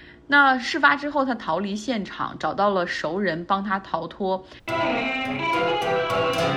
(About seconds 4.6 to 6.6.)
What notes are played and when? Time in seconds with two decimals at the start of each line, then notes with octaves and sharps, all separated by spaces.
4.68 C3 E4
4.88 A#3
4.97 C4
5.25 C#3
5.39 E4
5.53 C3 E3 F4
5.67 G#4
5.81 C3 E3 G4
5.96 E4
6.10 C3 E3 C#4
6.24 C4
6.33 E3
6.38 C#3 F3